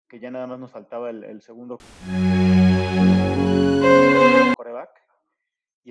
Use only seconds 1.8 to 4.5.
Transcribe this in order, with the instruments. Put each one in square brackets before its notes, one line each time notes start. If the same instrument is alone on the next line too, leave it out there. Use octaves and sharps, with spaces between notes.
[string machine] F#2 F#3 G#5
[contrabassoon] F#1
[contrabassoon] C#3 [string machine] F#6
[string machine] B3 C#4 [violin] C5
[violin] C5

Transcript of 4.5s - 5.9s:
coreback y